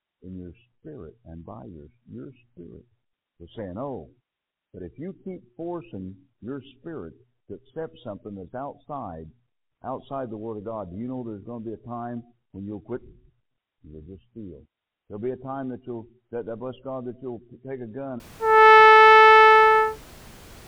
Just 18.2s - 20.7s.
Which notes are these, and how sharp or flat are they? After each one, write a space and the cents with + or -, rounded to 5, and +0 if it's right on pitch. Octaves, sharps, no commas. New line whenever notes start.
A4 -10